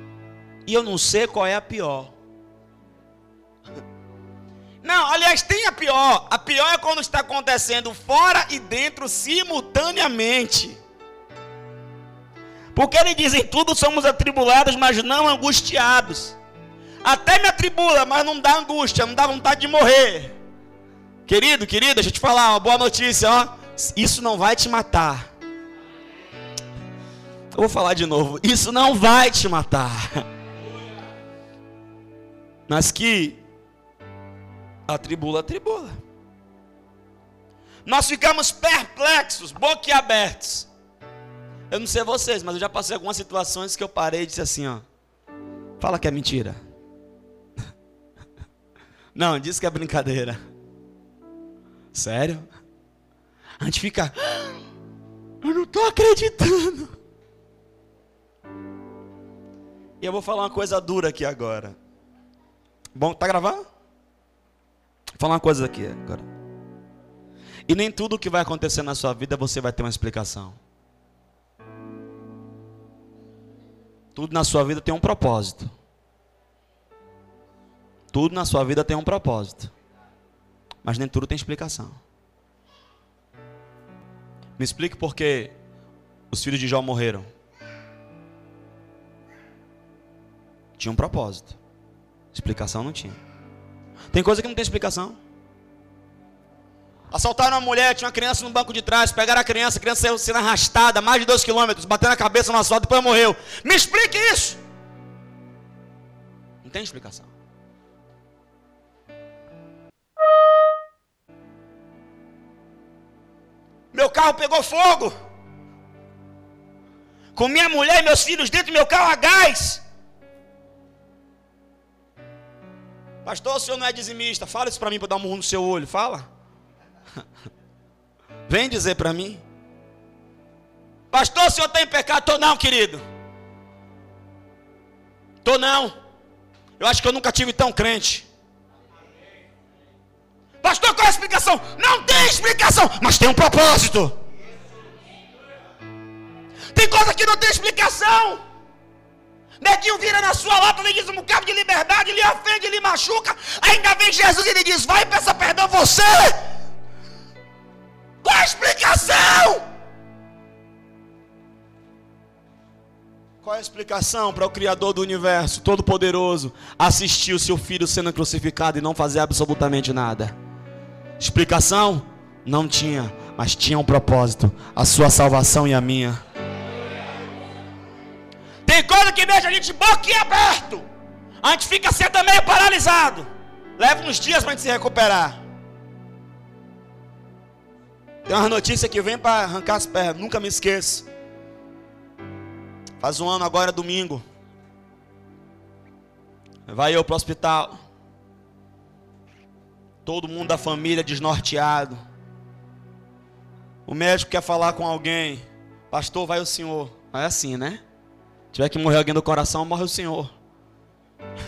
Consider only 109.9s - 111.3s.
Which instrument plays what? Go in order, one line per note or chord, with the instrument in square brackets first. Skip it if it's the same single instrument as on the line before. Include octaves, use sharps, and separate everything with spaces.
[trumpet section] D#5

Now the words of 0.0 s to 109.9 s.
E eu não sei qual é a pior. Não, aliás, tem a pior. A pior é quando está acontecendo fora e dentro simultaneamente. Porque ele diz em tudo somos atribulados, mas não angustiados. Até me atribula, mas não dá angústia, não dá vontade de morrer. Querido, querida, deixa eu te falar uma boa notícia, ó. Isso não vai te matar. Eu vou falar de novo. Isso não vai te matar. Mas que atribula, atribula. Nós ficamos perplexos, boquiabertos. Eu não sei vocês, mas eu já passei algumas situações que eu parei e disse assim, ó. Fala que é mentira. Não, diz que é brincadeira. Sério? A gente fica. Eu não estou acreditando. E eu vou falar uma coisa dura aqui agora. Bom, tá gravando? Vou falar uma coisa aqui agora. E nem tudo que vai acontecer na sua vida você vai ter uma explicação. Tudo na sua vida tem um propósito. Tudo na sua vida tem um propósito. Mas nem tudo tem explicação. Me explique por que os filhos de Jó morreram. Tinha um propósito. Explicação não tinha. Tem coisa que não tem explicação. Assaltaram uma mulher, tinha uma criança no banco de trás, pegaram a criança, a criança saiu sendo arrastada mais de dois quilômetros, batendo a cabeça no asfalto, depois morreu. Me explique isso! Não tem explicação.